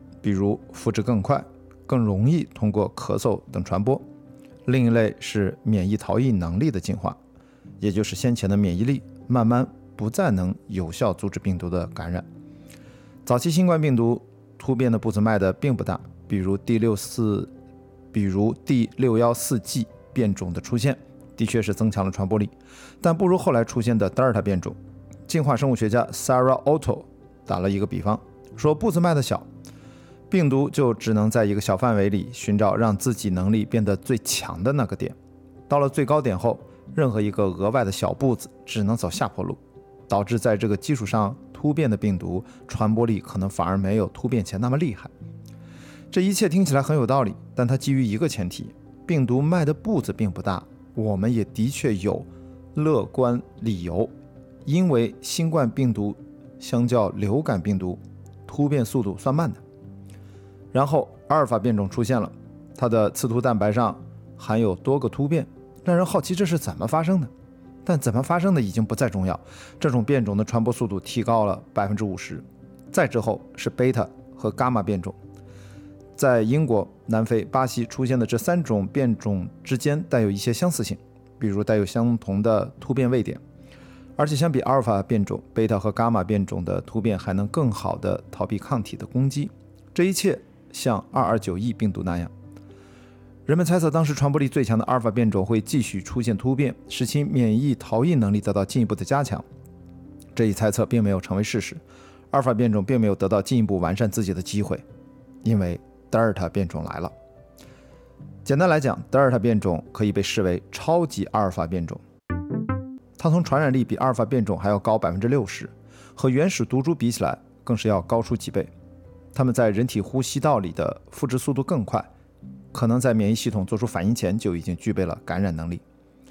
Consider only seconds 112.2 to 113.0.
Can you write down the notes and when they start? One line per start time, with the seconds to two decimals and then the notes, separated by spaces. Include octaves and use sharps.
112.30 F2 D4
112.50 C3 E3 A3
112.69 G2 C4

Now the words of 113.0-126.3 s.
它从传染力比阿尔法变种还要高百分之六十，和原始毒株比起来更是要高出几倍。它们在人体呼吸道里的复制速度更快，可能在免疫系统做出反应前就已经具备了感染能力。